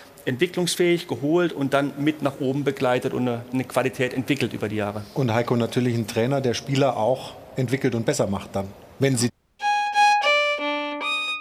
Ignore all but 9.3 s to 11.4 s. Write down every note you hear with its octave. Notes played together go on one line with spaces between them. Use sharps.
G#5
G#5
D5
D4
D#6